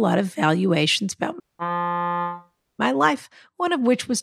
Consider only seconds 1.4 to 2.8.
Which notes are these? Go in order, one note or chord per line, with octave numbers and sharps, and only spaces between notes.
F3